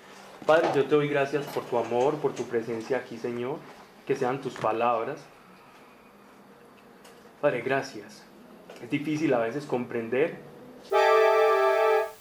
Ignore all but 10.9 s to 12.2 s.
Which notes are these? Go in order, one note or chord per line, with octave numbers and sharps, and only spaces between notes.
G4 A4 D#5 E5 G#5 D6